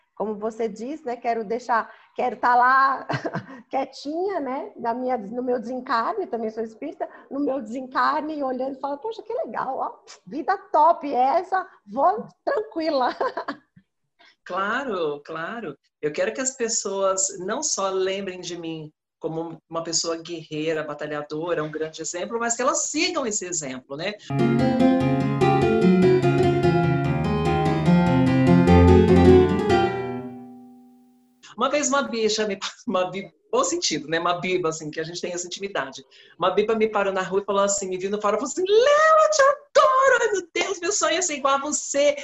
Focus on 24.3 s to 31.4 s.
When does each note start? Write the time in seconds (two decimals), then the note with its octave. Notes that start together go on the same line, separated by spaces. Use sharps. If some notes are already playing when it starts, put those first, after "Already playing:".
Already playing: C#3
24.39 A#3 F4
24.59 C4 E4
24.80 C4 F4
25.00 C#3
25.20 G#3
25.41 C#3 F4 G4
25.61 A3 F4
25.81 F#3 F4
26.02 C#3 E4 F#4
26.22 C#3 F4
26.38 F#4
26.43 C#3 F4
26.63 E3 F4
26.83 C#3
27.04 D#2
27.24 G#3
27.45 D#3 F4
27.65 D#2 E4
27.86 F3 F4
28.06 C3
28.26 C3 E4
28.47 F3 F4
28.67 F2 G4 A4
28.87 A3 F#4 G#4
29.08 F2 F#4
29.16 G4
29.24 D3 E4 F#4
29.49 G3
29.59 G#4
29.69 B2 F4 G4